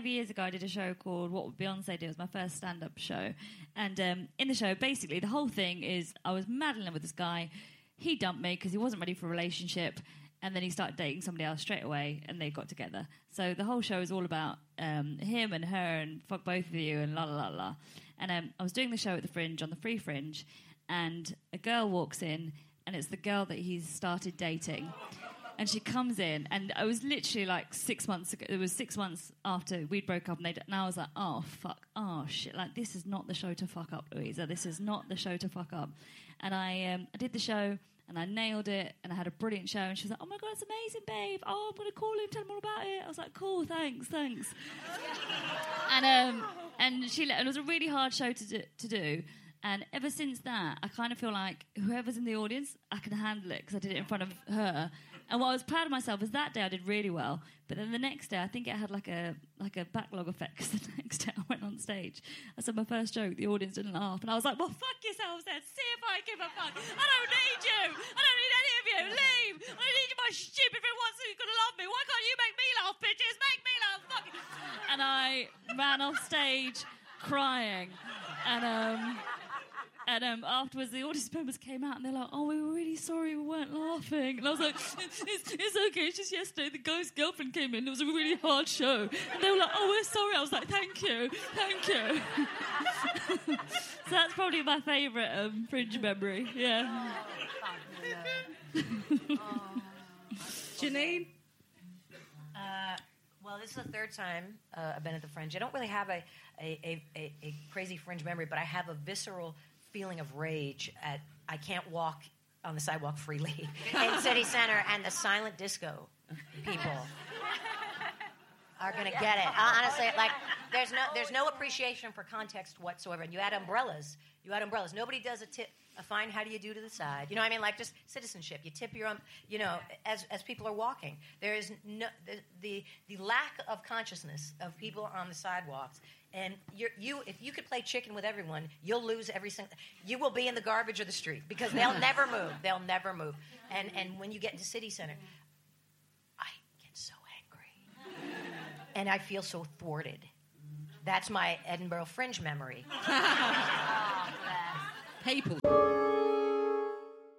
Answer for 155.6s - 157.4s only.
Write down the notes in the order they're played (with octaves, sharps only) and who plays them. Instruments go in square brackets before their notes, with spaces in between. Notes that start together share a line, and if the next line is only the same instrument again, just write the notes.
[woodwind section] C#4 G#4 A4 [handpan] D5